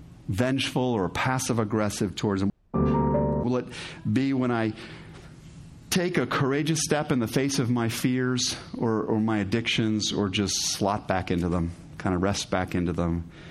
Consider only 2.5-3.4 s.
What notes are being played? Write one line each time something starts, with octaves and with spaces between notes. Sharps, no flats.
D2 C3 G3 A#3 D6
A#5
D5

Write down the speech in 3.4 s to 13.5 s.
Will it be when I take a courageous step in the face of my fears or, or my addictions or just slot back into them, kind of rest back into them?